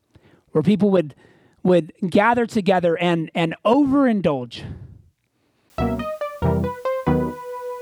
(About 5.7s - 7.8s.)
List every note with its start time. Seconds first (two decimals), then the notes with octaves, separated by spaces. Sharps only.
5.78 C#2 B2 F#3 A#3 E5
5.99 D#5
6.21 D5
6.42 F2 C3 E3 G3 A#4
6.64 B4
6.85 C5
7.07 D#2 D#3 F#3 B3 B4